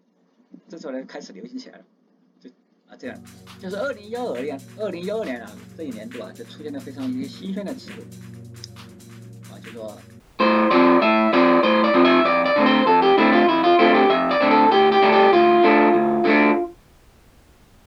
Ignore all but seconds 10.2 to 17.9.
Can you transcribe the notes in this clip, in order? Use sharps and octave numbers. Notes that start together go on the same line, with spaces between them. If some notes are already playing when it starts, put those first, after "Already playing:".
A2 C5
F3 C4 D5
A2 E5
F3 C4 D5
A2 C5
D5
F3 C4
E5
F2 D5
D5
D3 A3 C4
C5
F2 A4
G4
D3 A3 C4 E4
F4
F2 E4
F4
D3 A3 C4 F4
G4
F2 E5
D5
D3 A3 C4
A4
D2 G4
G4
D3 A3 D4
G4
D2 F4
D3 A3 D4
D2
D3 A3 D4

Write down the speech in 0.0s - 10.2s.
这时候呢，开始流行起来了，这样，就是二零幺二年，二零幺二年啊这一年度啊，就出现了非常一些新鲜的词汇，啊，就说